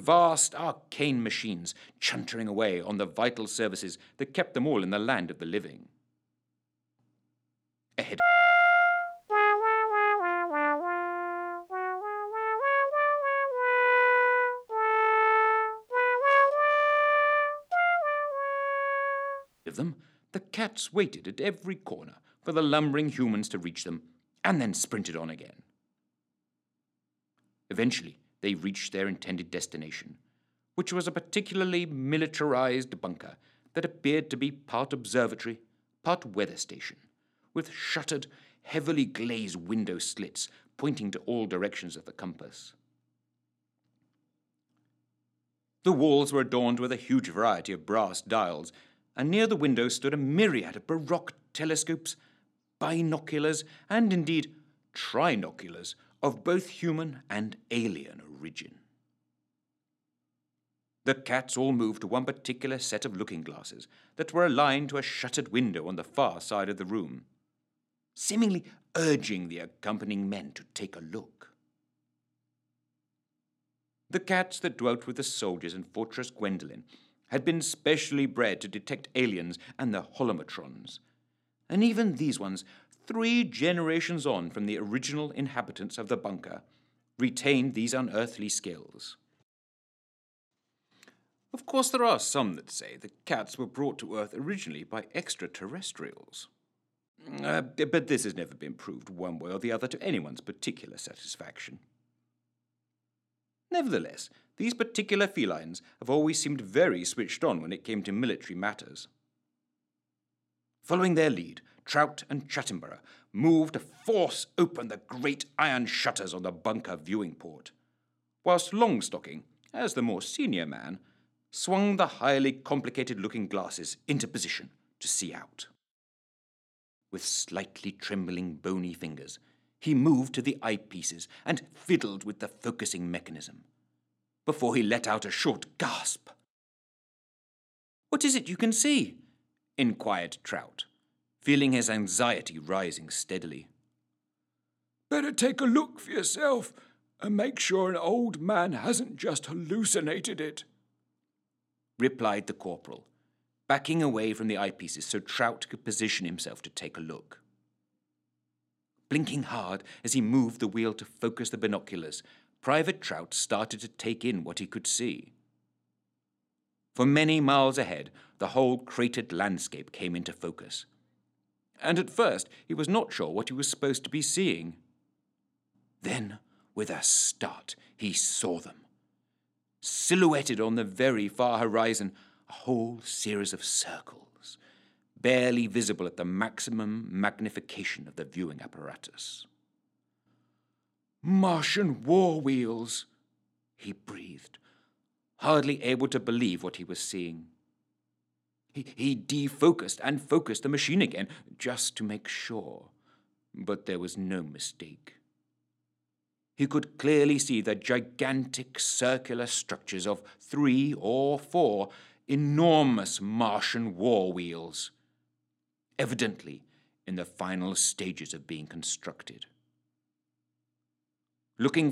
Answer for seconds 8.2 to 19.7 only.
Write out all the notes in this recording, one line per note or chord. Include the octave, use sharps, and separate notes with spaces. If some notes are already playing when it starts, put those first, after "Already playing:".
Already playing: F5
G#4
A4
G#4
F4
D4
F4
F#4
G#4
A4
C#5
D5
C#5
B4
A4
B4
C#5
D5
F5
D5
C#5